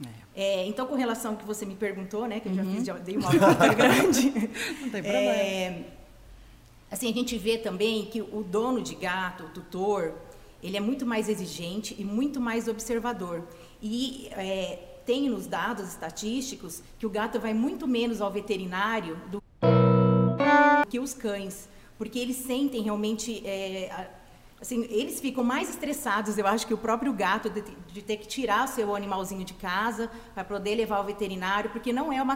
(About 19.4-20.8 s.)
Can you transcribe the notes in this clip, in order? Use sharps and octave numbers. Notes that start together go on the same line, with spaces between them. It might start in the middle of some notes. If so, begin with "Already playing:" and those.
B1 E4 A#4 B4 C#5
C#4 D4 C#5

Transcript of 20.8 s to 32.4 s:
que os cães, porque eles sentem realmente é, assim, eles ficam mais estressados, eu acho que o próprio gato de, de ter que tirar o seu animalzinho de casa para poder levar ao veterinário, porque não é uma